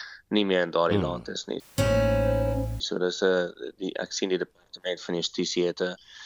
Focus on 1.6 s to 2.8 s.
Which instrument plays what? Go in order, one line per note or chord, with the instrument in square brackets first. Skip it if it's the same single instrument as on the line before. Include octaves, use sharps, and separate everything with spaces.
[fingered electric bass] A1 A3 A#3 [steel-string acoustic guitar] C#4 D#4 E4 [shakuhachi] C5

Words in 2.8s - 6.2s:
So dis 'n die ek sien die departement van justisie het 'n